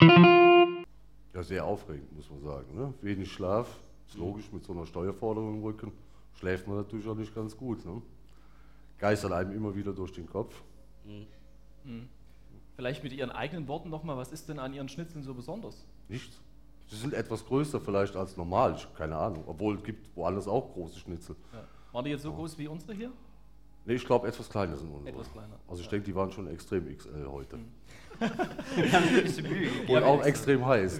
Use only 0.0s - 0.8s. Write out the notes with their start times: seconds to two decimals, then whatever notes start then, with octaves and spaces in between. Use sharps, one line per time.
0.02 E3
0.09 F4
0.16 F3
0.24 F4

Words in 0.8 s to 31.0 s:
Ja, sehr aufregend, muss man sagen. Ne? Wenig Schlaf, ist logisch, mit so einer Steuerforderung im Rücken schläft man natürlich auch nicht ganz gut. Ne? Geistert einem immer wieder durch den Kopf. Mhm. Vielleicht mit Ihren eigenen Worten nochmal, was ist denn an Ihren Schnitzeln so besonders? Nichts. Sie sind etwas größer vielleicht als normal, ich keine Ahnung. Obwohl es gibt woanders auch große Schnitzel. Ja. Waren die jetzt so groß wie unsere hier? Nee, ich glaube etwas kleiner sind unsere. Etwas kleiner. Also ich denke, die waren schon extrem XL heute. Wir haben ein bisschen Mühe. Und auch extrem heiß.